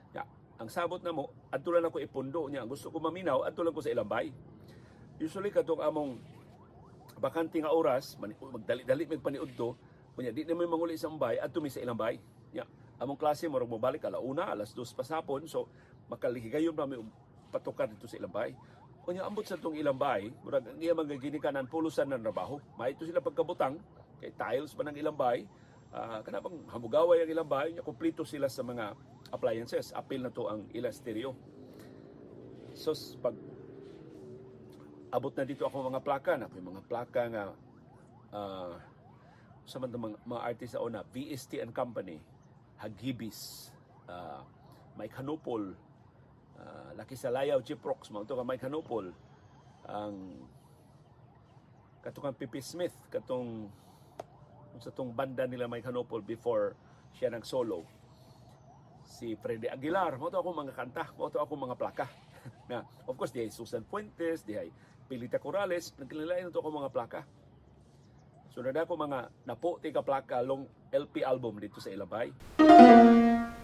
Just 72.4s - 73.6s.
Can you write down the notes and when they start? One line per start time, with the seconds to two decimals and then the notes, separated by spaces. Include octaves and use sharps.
72.59 D#4
72.69 F4
72.79 B3
72.88 A#3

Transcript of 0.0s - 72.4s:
Ya, ang sabot na mo, ato lang ako ipundo niya. Gusto ko maminaw, ato lang ko sa ilang bay. Usually, katong among bakanti nga oras, magdali-dali may paniud to, kunya di na may manguli sa bay, ato mi sa ilang bay. Ya, among klase mo mo balik ala una, alas dos pasapon, so makalihigayon pa may patukar dito sa ilang bay. Kunya ambot sa tong ilang bahay, murag ang iya magagini kanan pulusan ng trabaho. Maito sila pagkabutang kay tiles pa ng ilang bahay. Uh, kana bang hamugaway ang ilang bahay, nya kumpleto sila sa mga appliances. Apil na to ang ilang stereo. So pag abot na dito ako mga plaka na mga plaka nga uh, sa mga, mga, mga artist sa una, VST and Company, Hagibis, uh, Mike Hanupol, uh, Laki Salayaw, Chiprox, mga ito ka Mike Hanupol, ang katong Pipi Smith, katong sa tong banda nila Mike Hanupol before siya nag solo. Si Freddy Aguilar, mo ako mga kanta, mo ako mga plaka. na, of course, di Susan Fuentes, di Pilita Corrales, nagkalilain ito ako mga plaka. So na ko mga napo ti ka plaka long LP album dito sa Ilabay.